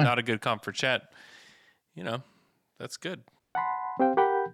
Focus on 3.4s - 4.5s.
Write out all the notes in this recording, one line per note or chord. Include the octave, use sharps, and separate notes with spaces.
F#5 A5 B5 C6
C4 G4 C5 F5 G5
G4 A#4 F#5 G5 B5 G6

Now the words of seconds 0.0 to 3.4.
Not a good comp for Chet. You know, that's good.